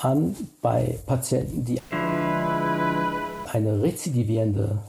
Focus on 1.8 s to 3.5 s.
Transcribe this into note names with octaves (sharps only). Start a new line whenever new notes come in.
D3 F3 G#3 E4 B4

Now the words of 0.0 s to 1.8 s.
an bei Patienten, die